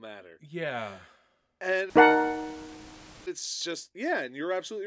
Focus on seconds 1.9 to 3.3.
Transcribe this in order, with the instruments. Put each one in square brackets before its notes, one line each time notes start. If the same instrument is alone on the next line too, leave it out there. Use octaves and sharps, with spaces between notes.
[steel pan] D#4 A#4 F#5 A5